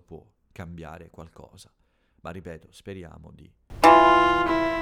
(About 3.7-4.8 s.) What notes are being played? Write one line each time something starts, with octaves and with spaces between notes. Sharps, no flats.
E3 F4
E4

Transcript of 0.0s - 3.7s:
può cambiare qualcosa. Ma ripeto, speriamo di